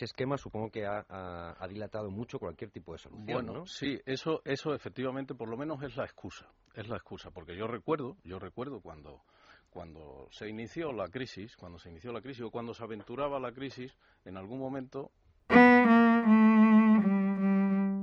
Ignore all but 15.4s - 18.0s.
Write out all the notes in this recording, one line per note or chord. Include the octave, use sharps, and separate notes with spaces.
B3
A#3
A3
G3
G3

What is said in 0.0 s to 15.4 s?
esquema supongo que ha, dilatado mucho cualquier tipo de solución bueno sí eso eso efectivamente por lo menos es la excusa es la excusa porque yo recuerdo yo recuerdo cuando cuando se inició la crisis, cuando se inició la crisis o cuando se aventuraba la crisis, en algún momento